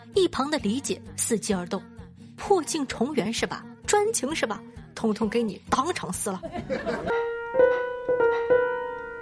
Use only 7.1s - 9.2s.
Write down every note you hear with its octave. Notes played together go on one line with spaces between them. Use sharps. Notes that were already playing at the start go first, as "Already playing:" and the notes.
Already playing: A#4
C5
B4
B4
A#4
B4